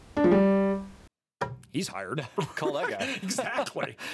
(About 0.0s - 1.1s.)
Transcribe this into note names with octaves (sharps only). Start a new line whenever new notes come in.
D4
F3
G3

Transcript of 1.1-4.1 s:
"He's hired." Call that guy. exactly.